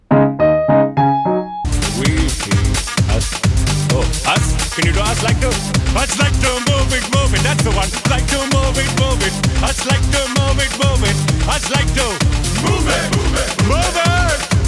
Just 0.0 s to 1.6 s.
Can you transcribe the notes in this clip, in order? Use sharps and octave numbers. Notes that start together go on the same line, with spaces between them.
C#3 G#3 D#4
D#2 D#5
C#3 G#3 D#4
C#3 G#5
F#3 D#4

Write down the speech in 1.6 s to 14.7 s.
We, he, us. Oh, us? Can you do us like to? Us like to move it, move it. That's the one. Like to move it, move it. Us like to move it, move it. Us like to move it, move it, move it, move it,